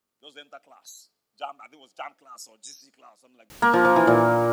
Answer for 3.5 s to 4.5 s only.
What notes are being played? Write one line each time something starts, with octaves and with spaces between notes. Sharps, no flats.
A#3
F3
F3
E3
A#2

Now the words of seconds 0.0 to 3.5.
just enter class JAMB, I think it was JAMB class or GC class, something like